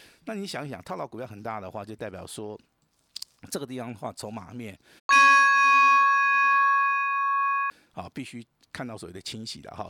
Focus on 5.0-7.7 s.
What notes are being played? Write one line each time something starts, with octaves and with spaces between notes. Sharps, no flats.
C#6 G#6 D#7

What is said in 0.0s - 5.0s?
那你想一想，套牢股票很大的话，就代表说这个地方的话，筹码面